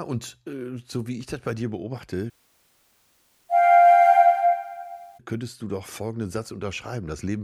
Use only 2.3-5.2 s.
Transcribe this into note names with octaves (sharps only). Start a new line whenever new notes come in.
F5 G5